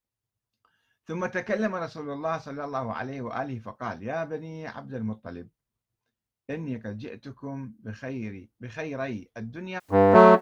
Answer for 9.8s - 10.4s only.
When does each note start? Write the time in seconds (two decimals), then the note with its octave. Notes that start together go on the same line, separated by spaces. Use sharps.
9.91 G2
10.13 F#3 A3